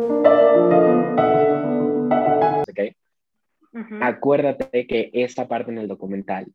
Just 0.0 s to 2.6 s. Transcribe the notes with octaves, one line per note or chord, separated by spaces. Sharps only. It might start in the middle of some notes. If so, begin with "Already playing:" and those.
Already playing: A#3
D4
D4 D5 E5
A#3
F3
D3 D#5 F5
B3
B3
D3 E5 F#5
D3
D4
B3
D3
B3
D4 E5 F#5
D3 E5 F#5
D3 F#5 G#5